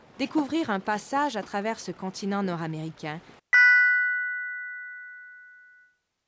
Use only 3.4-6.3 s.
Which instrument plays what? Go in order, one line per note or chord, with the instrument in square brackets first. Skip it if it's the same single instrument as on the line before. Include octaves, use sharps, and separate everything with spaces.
[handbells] F#6 B6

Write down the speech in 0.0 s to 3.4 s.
découvrir un passage à travers ce continent nord-américain